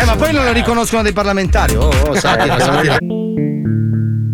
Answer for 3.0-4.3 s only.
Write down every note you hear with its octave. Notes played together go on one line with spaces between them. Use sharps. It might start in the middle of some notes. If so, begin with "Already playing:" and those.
Already playing: F3 A3
A3
D3
A2
A2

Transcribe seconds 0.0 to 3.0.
Eh, ma poi non lo riconoscono dei parlamentari. Oh, oh, satira, Eh, satira.